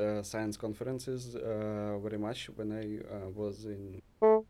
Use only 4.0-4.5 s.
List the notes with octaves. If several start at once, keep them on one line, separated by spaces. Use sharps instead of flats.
A3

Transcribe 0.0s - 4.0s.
uh, science conferences uh, very much when I uh, was in